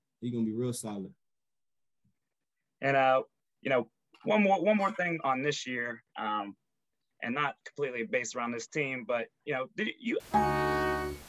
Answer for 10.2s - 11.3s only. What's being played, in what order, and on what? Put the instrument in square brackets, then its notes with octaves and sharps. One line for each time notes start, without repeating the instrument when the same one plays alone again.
[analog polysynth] D2 C#7 [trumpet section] D#4 F#4 [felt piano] G#5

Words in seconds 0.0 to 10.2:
He's gonna be real solid. And uh, you know, one more one more thing on this year, um, and not completely based around this team, but you know, did you?